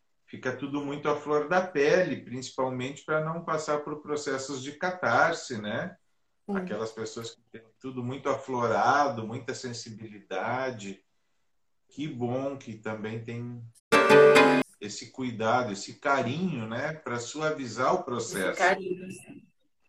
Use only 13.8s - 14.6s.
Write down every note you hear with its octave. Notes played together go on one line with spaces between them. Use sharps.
A#3 D4 G4 C5 C#5 E5
D3 D4 G4 B4 D#5
B3 C4 F4 G#4 B4 D#5